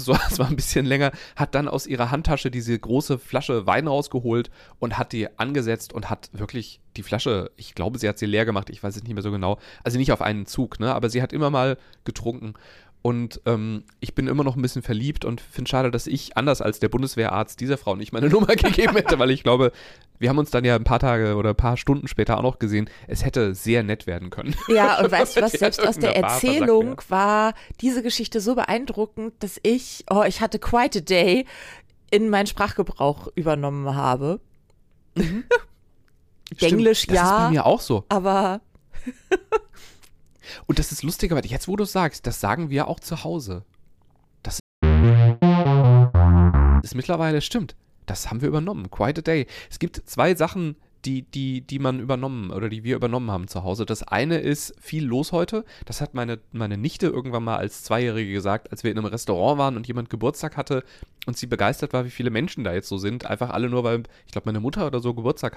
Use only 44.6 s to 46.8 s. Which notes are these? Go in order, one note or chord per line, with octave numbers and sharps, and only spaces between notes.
D#2
A#2
F3
C#3
B2
F2
C#2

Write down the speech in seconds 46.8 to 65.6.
ist mittlerweile, stimmt. Das haben wir übernommen. Quite a day. Es gibt zwei Sachen, die, die, die man übernommen oder die wir übernommen haben zu Hause. Das eine ist viel los heute. Das hat meine, meine Nichte irgendwann mal als Zweijährige gesagt, als wir in einem Restaurant waren und jemand Geburtstag hatte und sie begeistert war, wie viele Menschen da jetzt so sind. Einfach alle nur, weil ich glaube, meine Mutter oder so Geburtstag